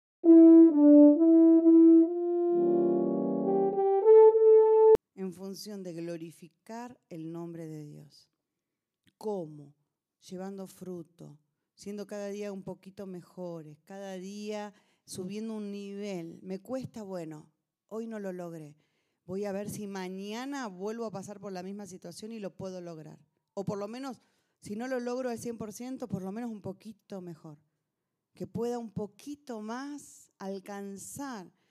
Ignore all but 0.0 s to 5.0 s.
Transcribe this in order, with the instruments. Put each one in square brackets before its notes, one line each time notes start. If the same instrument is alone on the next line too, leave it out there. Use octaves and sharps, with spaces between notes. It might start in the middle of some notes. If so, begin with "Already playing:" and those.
[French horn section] E4
D4
E4
E4
F4
E3 G3 A#3 C#4
G4
G4
A4
A4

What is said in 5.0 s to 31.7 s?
en función de glorificar el nombre de Dios. ¿Cómo? Llevando fruto, siendo cada día un poquito mejores, cada día subiendo un nivel. Me cuesta, bueno, hoy no lo logré. Voy a ver si mañana vuelvo a pasar por la misma situación y lo puedo lograr. O por lo menos, si no lo logro al 100%, por lo menos un poquito mejor. Que pueda un poquito más alcanzar